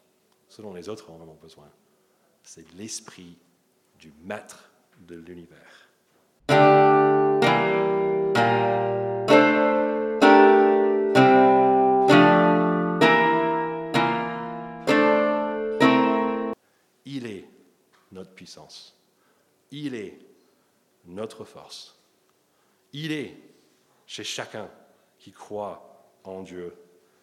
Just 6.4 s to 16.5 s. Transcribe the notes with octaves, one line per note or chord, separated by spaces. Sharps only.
D3 A3 D4 G4
E3 G3 A#3
A#2 G3 A#3
A3 D4 A4 C5
A3 D4 G4 A#4
C3 G3 C4 E4
F3 A3 D4 G4
E3 A#3 E4 A#4
E3 A#3 F4
A3 D4 A4 C5
A3 C4 E4 A#4